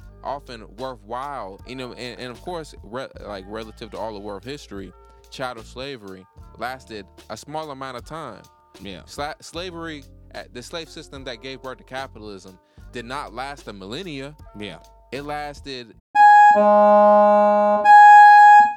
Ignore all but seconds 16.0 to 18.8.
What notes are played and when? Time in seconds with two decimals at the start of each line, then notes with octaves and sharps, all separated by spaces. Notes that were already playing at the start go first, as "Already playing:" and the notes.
16.15 G#5
16.55 G#3
17.85 G#5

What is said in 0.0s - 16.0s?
often worthwhile. You know, and, and of course, re- like relative to all of world history, chattel slavery lasted a small amount of time. yeah. Sla- slavery, uh, the slave system that gave birth to capitalism, did not last a millennia Yeah. it lasted,